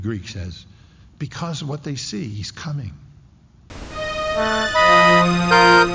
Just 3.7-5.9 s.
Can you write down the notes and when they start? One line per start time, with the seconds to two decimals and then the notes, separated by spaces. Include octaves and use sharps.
3.89 D#5
4.36 A3 F#6 A6
4.75 F3 D#5 B5 D#6
5.51 F4 A#4 G6